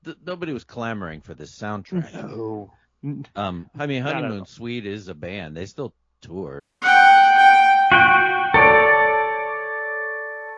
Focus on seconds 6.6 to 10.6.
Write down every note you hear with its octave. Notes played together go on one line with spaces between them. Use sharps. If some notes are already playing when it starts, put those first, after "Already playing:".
F#5 G5
G5
F#4 G5
A4 C#5 D5